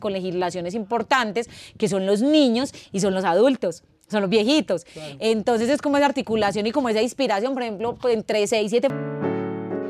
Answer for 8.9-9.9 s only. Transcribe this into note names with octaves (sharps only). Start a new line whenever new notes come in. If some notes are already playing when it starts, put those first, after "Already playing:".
Already playing: D3 A3 C#4
A2 F#3 C#4 F#4 A4
G#3 C#4 F#4 A4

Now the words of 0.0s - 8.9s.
con legislaciones importantes, que son los niños y son los adultos son los viejitos. Entonces es como esa articulación y como esa inspiración, por ejemplo, pues, entre seis, siete